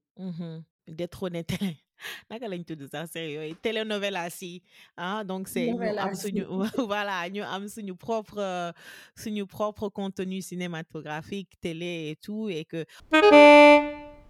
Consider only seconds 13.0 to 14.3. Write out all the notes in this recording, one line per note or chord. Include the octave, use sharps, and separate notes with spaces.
D#4
G#4
D4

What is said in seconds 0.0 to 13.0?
Mhm. Détrôner télé naka lañ tudd sax série yooyu télénovelas yi ah donc c'est ñu am suñu voilà ñu am suñu propre suñu propre contenu cinématographique télé et tout et que